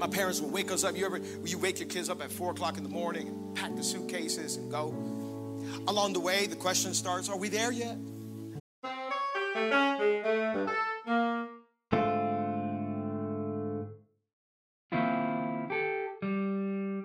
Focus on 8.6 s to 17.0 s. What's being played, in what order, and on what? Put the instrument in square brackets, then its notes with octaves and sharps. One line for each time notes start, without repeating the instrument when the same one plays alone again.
[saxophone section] C4
C#5
G4
A3
C#4
G#3
A3
G2
A4
A#3
[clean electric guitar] G#2 D3 A3 C4 F4
D#3 A#3 C4 E4 F4
G4 A4
G3